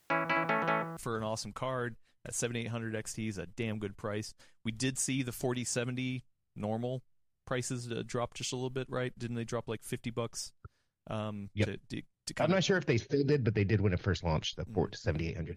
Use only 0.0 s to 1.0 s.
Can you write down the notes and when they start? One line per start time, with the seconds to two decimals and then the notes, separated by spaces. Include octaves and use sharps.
0.10 E3 C#4 E4
0.30 C#4 E4
0.36 E3
0.49 A3 C#4
0.62 E3
0.68 A3 C#4